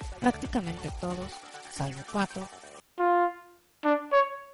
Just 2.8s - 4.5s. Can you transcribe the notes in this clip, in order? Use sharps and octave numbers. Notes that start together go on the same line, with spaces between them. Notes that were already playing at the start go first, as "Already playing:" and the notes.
F4
D4
C#5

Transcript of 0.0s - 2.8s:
prácticamente todos, salvo cuatro,